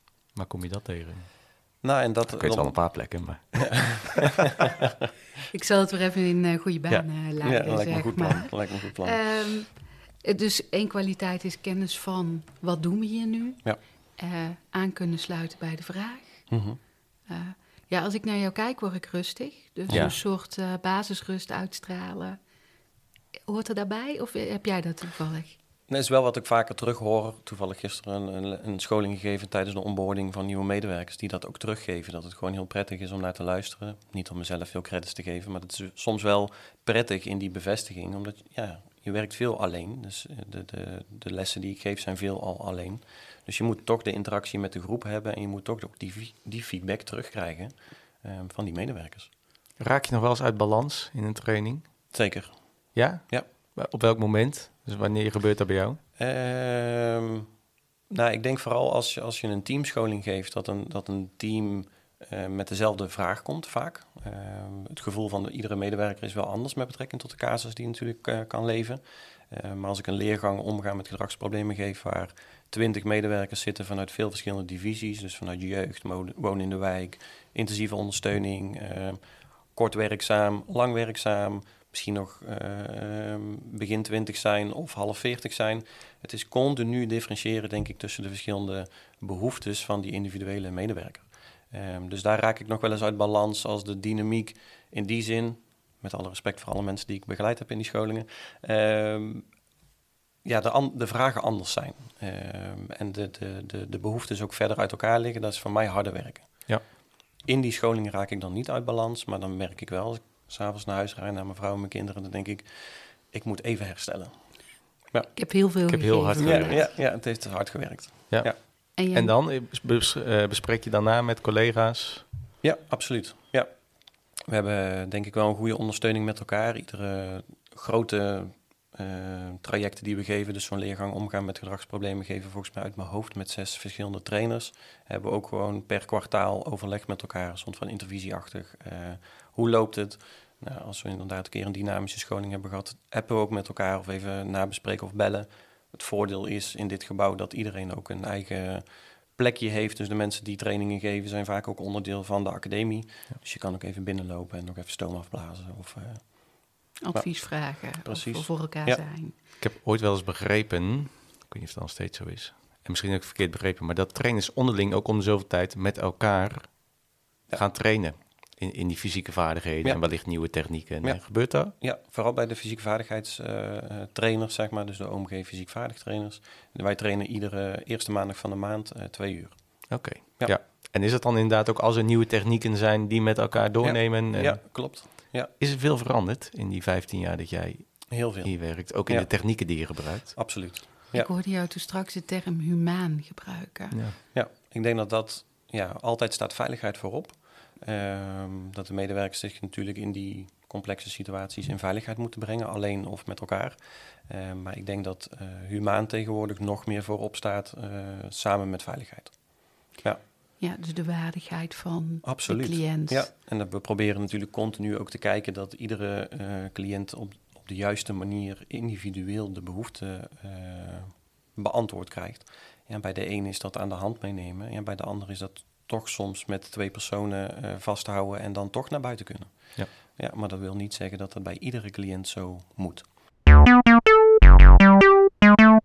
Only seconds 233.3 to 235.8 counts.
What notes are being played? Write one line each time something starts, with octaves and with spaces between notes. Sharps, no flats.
D2
B3
A#3
A4
F#1
F#1
G3
G4
G#3
A3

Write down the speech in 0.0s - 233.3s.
Waar kom je dat tegen? Nou, en dat... Ik weet wel een paar plekken, maar... Ik zal het weer even in eh, goede Ja. banen ja, leiden, dat lijkt me een goed maar. plan. Dat lijkt me een goed plan. Ehm, dus één kwaliteit is kennis van wat doen we hier nu? Ja. Eh, aan kunnen sluiten bij de vraag. Mhm. Eh, ja, als ik naar jou kijk, word ik rustig. Dus Ja. een soort eh, basisrust uitstralen. Hoort er daarbij of heb jij dat toevallig? Dat is wel wat ik vaker terug hoor. Toevallig gisteren een, een, scholing gegeven tijdens de onboarding van nieuwe medewerkers. Die dat ook teruggeven. Dat het gewoon heel prettig is om naar te luisteren. Niet om mezelf veel credits te geven. Maar het is soms wel prettig in die bevestiging. Omdat ja, je werkt veel alleen. Dus eh, de, de, de lessen die ik geef zijn veel al alleen. Dus je moet toch de interactie met de groep hebben. En je moet toch ook die, die feedback terugkrijgen eh, van die medewerkers. Raak je nog wel eens uit balans in een training? Zeker. Ja? Ja. Op welk moment? Dus wanneer gebeurt dat bij jou? Ehm, nou, ik denk vooral als je, als je een teamscholing geeft, dat een, dat een team eh, met dezelfde vraag komt vaak. Ehm, het gevoel van de, iedere medewerker is wel anders met betrekking tot de casus die natuurlijk eh, kan leven. Eh, maar als ik een leergang omgaan met gedragsproblemen geef waar twintig medewerkers zitten vanuit veel verschillende divisies, dus vanuit jeugd, wonen in de wijk, intensieve ondersteuning, eh, kort werkzaam, lang werkzaam, misschien nog eh, begin 20 zijn of half 40 zijn. Het is continu differentiëren, denk ik, tussen de verschillende behoeftes van die individuele medewerker. Ehm, dus daar raak ik nog wel eens uit balans als de dynamiek in die zin, met alle respect voor alle mensen die ik begeleid heb in die scholingen, ehm, ja, de, de vragen anders zijn. Ehm, en de, de, de, de behoeftes ook verder uit elkaar liggen, dat is voor mij harder werken. Ja. In die scholing raak ik dan niet uit balans, maar dan merk ik wel, als ik s'avonds naar huis rijd naar mijn vrouw en mijn kinderen, dan denk ik, ik moet even herstellen. Ik heb heel veel Ik heb heel hard. Ja, gewerkt. ja, ja, het heeft hard gewerkt. Ja. Ja. En, En dan eh, eh, bespreek je daarna met collega's? Ja, absoluut. Ja. We hebben denk ik wel een goede ondersteuning met elkaar. Iedere grote trajecten die we geven, dus zo'n leergang omgaan met gedragsproblemen, geven volgens mij uit mijn hoofd met zes verschillende trainers. Hebben we ook gewoon per kwartaal overleg met elkaar, soort van intervisieachtig. Eh, hoe loopt het? Nou, als we inderdaad een keer een dynamische scholing hebben gehad, appen we ook met elkaar of even nabespreken of bellen. Het voordeel is in dit gebouw dat iedereen ook een eigen plekje heeft. Dus de mensen die trainingen geven zijn vaak ook onderdeel van de academie. Dus je kan ook even binnenlopen en nog even stoom afblazen. Of, eh, advies vragen. Precies. Of voor elkaar Ja. zijn. Ik heb ooit wel eens begrepen, ik weet niet of dat nog steeds zo is, en misschien heb ik het verkeerd begrepen, maar dat trainers onderling ook om de zoveel tijd met elkaar Ja. gaan trainen in, in die fysieke vaardigheden Ja. en wellicht nieuwe technieken. Ja. En Gebeurt dat? ja, vooral bij de fysiek vaardigheidstrainers, zeg maar, dus de OMG fysiek vaardigtrainers. Wij trainen iedere eerste maandag van de maand eh, twee uur. Oké. Ja. Ja. En is het dan inderdaad ook als er nieuwe technieken zijn die met elkaar doornemen? en Ja. Is er veel veranderd in die 15 jaar dat jij Heel veel. hier werkt? Ook in Ja. de technieken die je gebruikt? Absoluut. Ja. Ik hoorde jou toen straks de term humaan gebruiken. Ja. Ja, ik denk dat dat ja, altijd staat veiligheid voorop. Ehm, dat de medewerkers zich natuurlijk in die complexe situaties in veiligheid moeten brengen, alleen of met elkaar. Ehm, maar ik denk dat eh humaan tegenwoordig nog meer voorop staat, eh, samen met veiligheid. Ja, Ja, dus de waardigheid van absoluut. de cliënt. Ja, en dat we proberen natuurlijk continu ook te kijken dat iedere eh, cliënt op, op de juiste manier individueel de behoefte eh, beantwoord krijgt. Ja, bij de een is dat aan de hand meenemen, en bij de ander is dat toch soms met twee personen uh, vasthouden en dan toch naar buiten kunnen. Ja. ja, maar dat wil niet zeggen dat dat bij iedere cliënt zo moet.